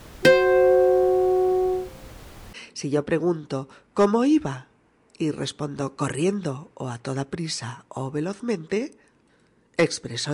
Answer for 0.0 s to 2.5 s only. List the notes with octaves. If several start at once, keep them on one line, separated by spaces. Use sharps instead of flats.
F#4 C5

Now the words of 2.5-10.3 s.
Si yo pregunto ¿cómo iba? y respondo corriendo o a toda prisa o velozmente, expreso